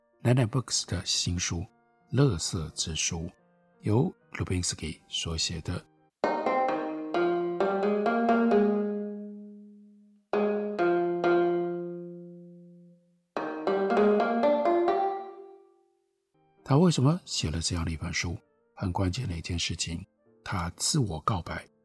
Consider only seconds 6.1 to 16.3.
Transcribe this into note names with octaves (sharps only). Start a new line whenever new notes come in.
D#4
C4
D#3
F3
G3
G#3
A#3
A#3
G#3
G#3
F3
F3
D#3
G3
A#3
G#3
A#3
D4
F4
G4